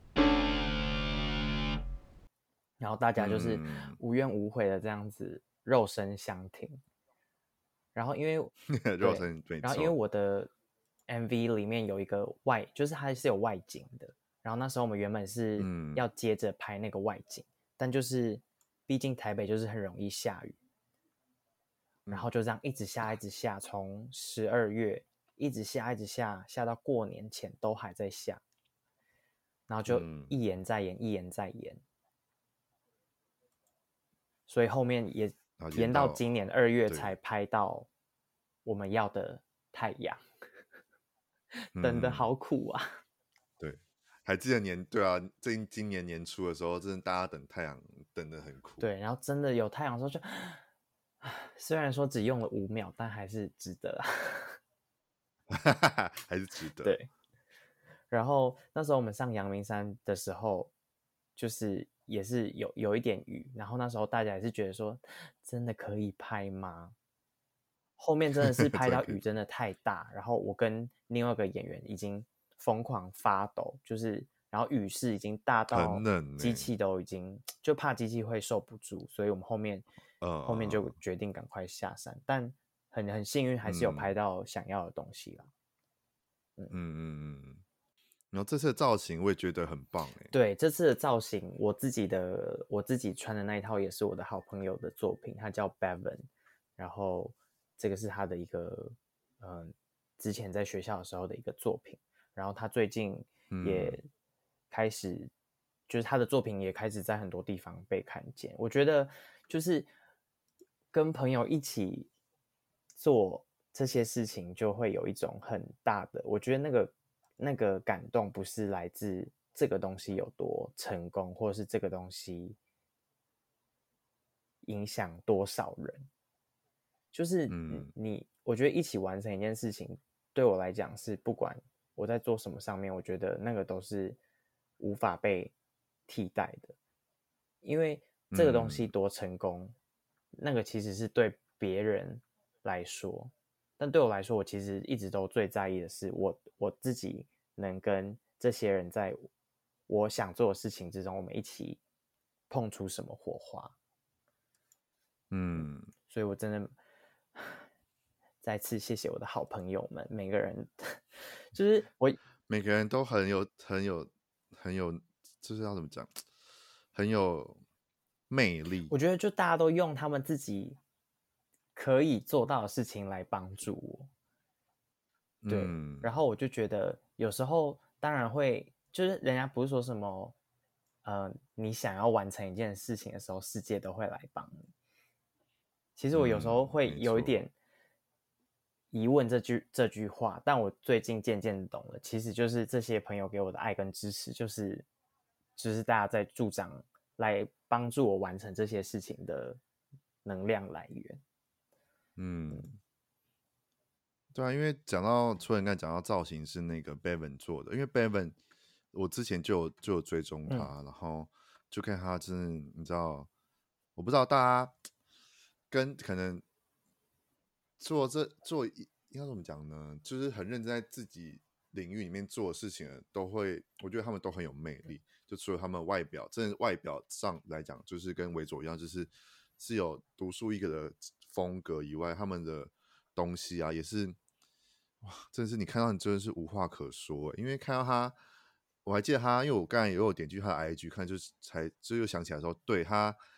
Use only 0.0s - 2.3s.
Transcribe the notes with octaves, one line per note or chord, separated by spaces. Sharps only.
F1 D2 D3 C#4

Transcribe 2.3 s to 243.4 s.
然后大家就是无怨无悔的这样子肉身相挺。嗯、然后因为肉身，然后因为我的 MV 里面有一个外，就是它是有外景的。然后那时候我们原本是要接着拍那个外景，嗯、但就是毕竟台北就是很容易下雨，然后就这样一直下，一直下，从十二月。一直下，一直下，下到过年前都还在下，然后就一延再延，嗯、一延再延，所以后面也延到今年二月才拍到我们要的太阳，等的好苦啊！对，还记得年对啊，这今年年初的时候，真的大家等太阳等的很苦。对，然后真的有太阳的时候就，虽然说只用了五秒，但还是值得啊。还是值得。对，然后那时候我们上阳明山的时候，就是也是有有一点雨，然后那时候大家也是觉得说，真的可以拍吗？后面真的是拍 到雨真的太大，然后我跟另外一个演员已经疯狂发抖，就是然后雨势已经大到机器都已经就怕机器会受不住，所以我们后面后面就决定赶快下山，但。很很幸运，还是有拍到想要的东西啦。嗯嗯嗯嗯。然后这次的造型我也觉得很棒哎。对，这次的造型，我自己的我自己穿的那一套也是我的好朋友的作品，他叫 Bevan。然后这个是他的一个嗯、呃，之前在学校的时候的一个作品。然后他最近也开始，嗯、就是他的作品也开始在很多地方被看见。我觉得就是跟朋友一起。做这些事情就会有一种很大的，我觉得那个那个感动不是来自这个东西有多成功，或者是这个东西影响多少人，就是你，你我觉得一起完成一件事情，对我来讲是不管我在做什么上面，我觉得那个都是无法被替代的，因为这个东西多成功，那个其实是对别人。来说，但对我来说，我其实一直都最在意的是我我自己能跟这些人在我想做的事情之中，我们一起碰出什么火花。嗯，所以我真的再次谢谢我的好朋友们，每个人就是我每个人都很有很有很有，就是要怎么讲，很有魅力。我觉得就大家都用他们自己可以做到的事情来帮助我。对，嗯、然后我就觉得有时候当然会，就是人家不是说什么，呃，你想要完成一件事情的时候，世界都会来帮你。其实我有时候会有一点疑问这句、嗯、这句话，但我最近渐渐懂了，其实就是这些朋友给我的爱跟支持，就是就是大家在助长来帮助我完成这些事情的能量来源。嗯。对啊，因为讲到除了你刚才讲到造型是那个 Bevan 做的，因为 Bevan 我之前就有就有追踪他，嗯、然后就看他真的，你知道，我不知道大家跟可能做这做应该怎么讲呢？就是很认真在自己领域里面做的事情的，都会我觉得他们都很有魅力。就除了他们外表，真的外表上来讲，就是跟维佐一样，就是是有独树一格的风格以外，他们的。东西啊，也是哇，真的是你看到你真的是无话可说，因为看到他，我还记得他，因为我刚才也有点进去他的 IG 看，就是才就又想起来说，对他，